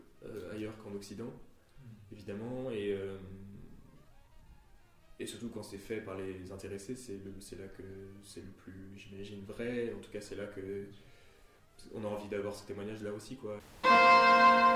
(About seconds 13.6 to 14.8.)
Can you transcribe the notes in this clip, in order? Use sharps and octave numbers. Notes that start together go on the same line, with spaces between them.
A#3 C5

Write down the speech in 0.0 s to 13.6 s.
euh, ailleurs qu'en Occident, évidemment, et, euh, et surtout quand c'est fait par les intéressés, c'est là que c'est le plus, j'imagine, vrai, en tout cas c'est là que on a envie d'avoir ce témoignage là aussi, quoi.